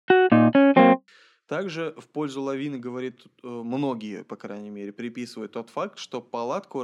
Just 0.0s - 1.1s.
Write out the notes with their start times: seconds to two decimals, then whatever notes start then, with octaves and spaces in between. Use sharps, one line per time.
0.10 F#4
0.32 A#2 D#4
0.55 C#4
0.76 F#3 A#3 C4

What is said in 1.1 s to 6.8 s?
Также в пользу лавины, говорит, э, многие, по крайней мере, приписывают тот факт, что палатку